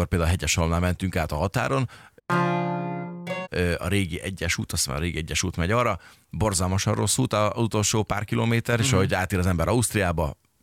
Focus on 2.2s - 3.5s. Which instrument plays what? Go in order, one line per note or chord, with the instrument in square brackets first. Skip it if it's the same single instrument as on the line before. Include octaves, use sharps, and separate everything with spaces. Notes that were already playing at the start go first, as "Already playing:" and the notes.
[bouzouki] C#3 D4 F4 [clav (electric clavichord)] F3
[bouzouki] F#3 C#5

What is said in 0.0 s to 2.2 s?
például a Hegyeshalmán mentünk át a határon,